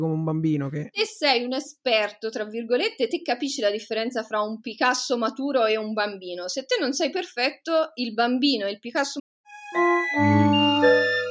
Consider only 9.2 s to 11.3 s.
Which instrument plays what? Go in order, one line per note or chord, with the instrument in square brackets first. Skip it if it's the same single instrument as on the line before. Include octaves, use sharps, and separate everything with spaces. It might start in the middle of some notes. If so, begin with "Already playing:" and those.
[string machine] G#5
[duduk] F4 [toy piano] E5 [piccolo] B6
[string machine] G#2 C#6 C#7 [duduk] D4 [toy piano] E5
[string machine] D#6 F6 [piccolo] F7
[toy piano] B4 D5 D#5 [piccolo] A6